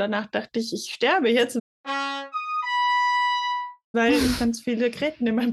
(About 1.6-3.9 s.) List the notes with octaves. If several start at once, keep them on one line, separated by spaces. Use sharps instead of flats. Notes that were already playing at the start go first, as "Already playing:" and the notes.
C#4
D#6
B5